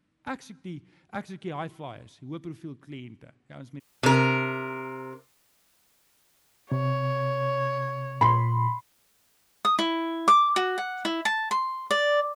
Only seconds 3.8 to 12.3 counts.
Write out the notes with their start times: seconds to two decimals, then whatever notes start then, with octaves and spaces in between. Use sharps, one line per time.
4.03 C3 A#4
6.72 C3 C#5
8.21 A#2 B5 C6
9.65 D#6
9.79 E4
10.28 D6
10.56 F#4
10.78 F#5
11.05 E4
11.25 A5
11.51 C6
11.91 D5